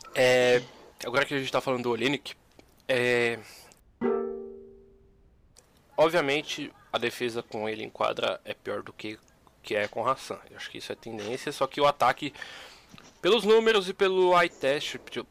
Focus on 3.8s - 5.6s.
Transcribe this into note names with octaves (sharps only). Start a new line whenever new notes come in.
A#3 G4 A4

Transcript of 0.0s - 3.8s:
É, agora que a gente está falando do Olinick, é,